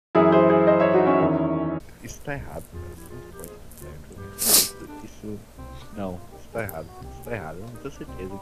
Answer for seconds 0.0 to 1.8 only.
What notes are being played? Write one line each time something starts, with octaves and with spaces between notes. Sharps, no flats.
F#2 E3 E4 G#4
G#4 C5
G#4 C5
C5 D#5
C#5 E5
D#4 F#4
C#4 E4
E2 D#3